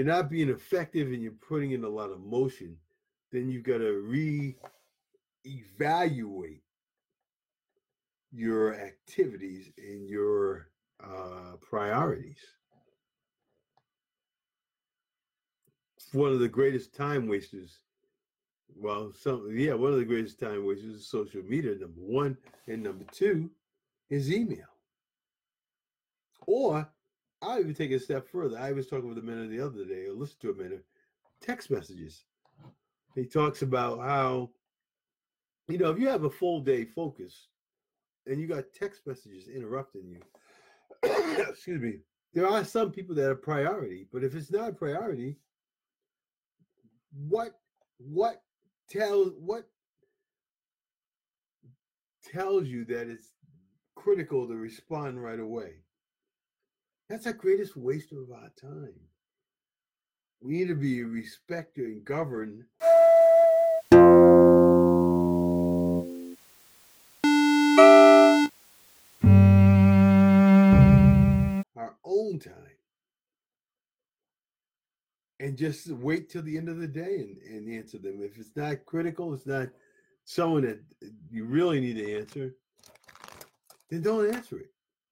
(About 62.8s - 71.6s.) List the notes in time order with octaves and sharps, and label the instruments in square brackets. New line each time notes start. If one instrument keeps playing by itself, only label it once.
[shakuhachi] E5
[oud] F2 [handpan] F4
[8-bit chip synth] D4
[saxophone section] G4 E5
[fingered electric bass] G2 A#3 [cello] G3
[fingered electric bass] E1 C2 C#3